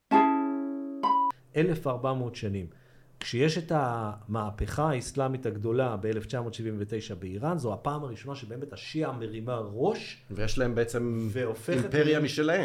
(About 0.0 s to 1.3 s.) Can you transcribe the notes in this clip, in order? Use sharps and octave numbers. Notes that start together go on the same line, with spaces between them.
C#4 E4 G#4 A5
B5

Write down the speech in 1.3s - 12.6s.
1400 שנים. כשיש את המהפכה האסלאמית הגדולה ב-1979 באיראן, זו הפעם הראשונה שבאמת השיעה מרימה ראש ויש להם בעצם. אימפריה ל- משלהם.